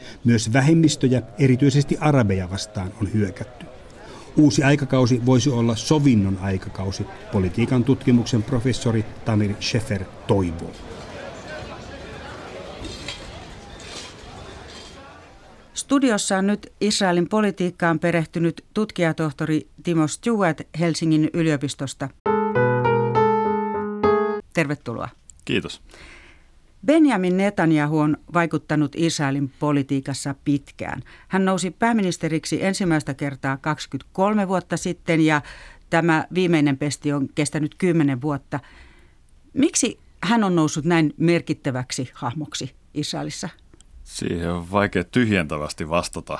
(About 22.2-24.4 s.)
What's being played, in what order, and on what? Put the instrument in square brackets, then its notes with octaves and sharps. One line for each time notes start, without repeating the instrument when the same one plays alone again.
[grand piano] G#3 A4
B2 B4
G#3 A#4
G#3 A4
G#3
G#3
A3 G#4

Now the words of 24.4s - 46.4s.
Tervetuloa. Kiitos. Benjamin Netanyahu on vaikuttanut Israelin politiikassa pitkään. Hän nousi pääministeriksi ensimmäistä kertaa 23 vuotta sitten ja tämä viimeinen pesti on kestänyt 10 vuotta. Miksi hän on noussut näin merkittäväksi hahmoksi Israelissa? Siihen on vaikea tyhjentävästi vastata.